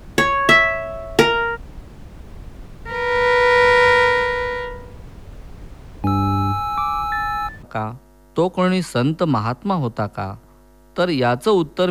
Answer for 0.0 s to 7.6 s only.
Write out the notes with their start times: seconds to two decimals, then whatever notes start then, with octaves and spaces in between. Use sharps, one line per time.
0.18 C#5
0.49 E5
1.19 A#4
2.90 A#4 B4
6.04 G2 G#5 E6
6.78 D6
7.12 A6